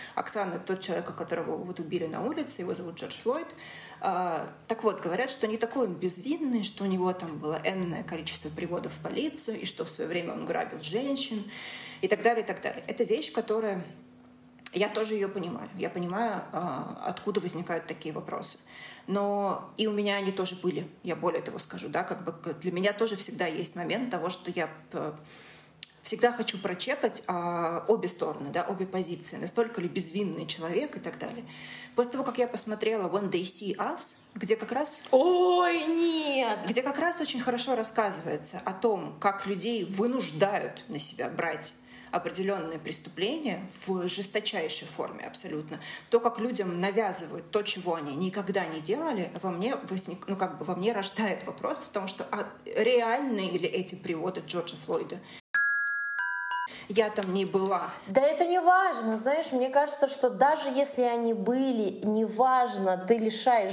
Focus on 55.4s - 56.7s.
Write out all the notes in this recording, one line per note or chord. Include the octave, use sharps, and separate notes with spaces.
F6 G#6
F6
B5 G6
B5